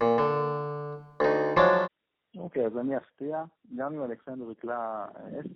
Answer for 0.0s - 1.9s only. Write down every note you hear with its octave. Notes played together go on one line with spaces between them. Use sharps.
A#2
D3
D2 D#4
F3 F#3 G#3 D4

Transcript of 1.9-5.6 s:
אוקיי, אז אני אפתיע. גם אם אלכסנדר יקלע